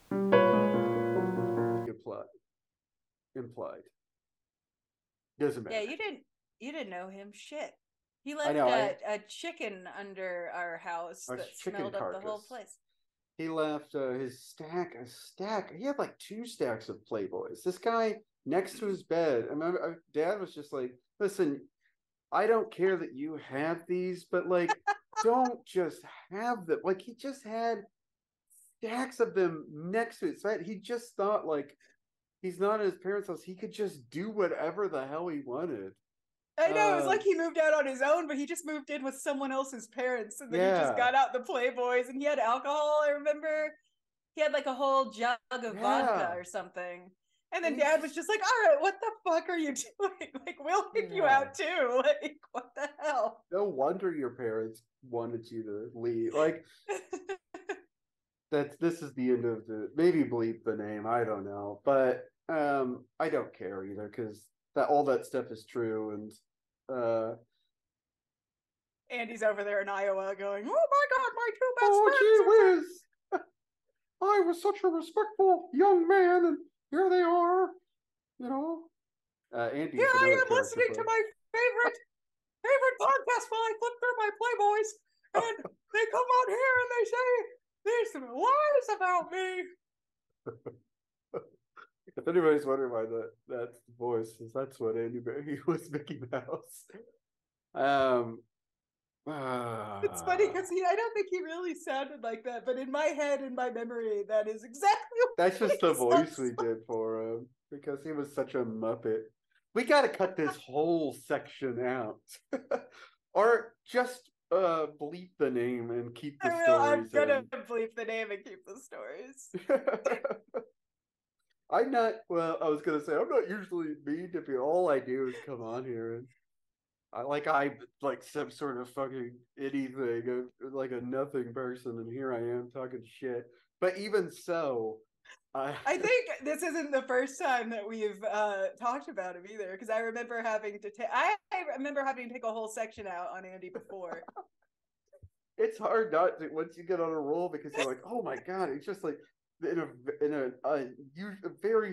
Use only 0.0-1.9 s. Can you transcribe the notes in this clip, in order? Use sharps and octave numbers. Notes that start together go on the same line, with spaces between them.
G3
A#2 B4 C#5
G#3
A#2
A#2
F#3
A#2
A#2